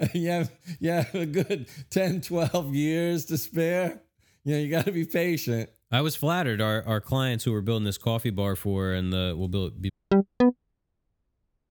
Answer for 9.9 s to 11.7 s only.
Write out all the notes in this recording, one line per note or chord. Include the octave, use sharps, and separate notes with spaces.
G3
B3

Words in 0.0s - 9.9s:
you have, you have a good 10, 12 years to spare. You know, you got to be patient. I was flattered. Our our clients who we're building this coffee bar for, and the, we'll build, be